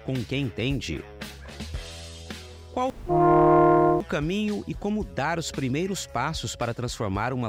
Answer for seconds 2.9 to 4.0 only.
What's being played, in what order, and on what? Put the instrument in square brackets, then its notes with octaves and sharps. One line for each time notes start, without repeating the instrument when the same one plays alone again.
[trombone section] D#3 F4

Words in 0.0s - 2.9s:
com quem entende. Qual